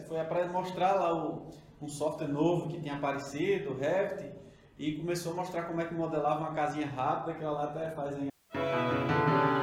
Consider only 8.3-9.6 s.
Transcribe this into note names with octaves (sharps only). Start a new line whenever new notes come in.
C#3 C#4 E4 B4 E5
B2
C#3
D3
D3 C#4 G4 D5